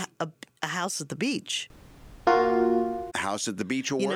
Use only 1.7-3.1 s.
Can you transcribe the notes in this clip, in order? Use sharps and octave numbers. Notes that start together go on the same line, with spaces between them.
A#3 F4 F#4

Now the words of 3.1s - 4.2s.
A house at the beach will You work.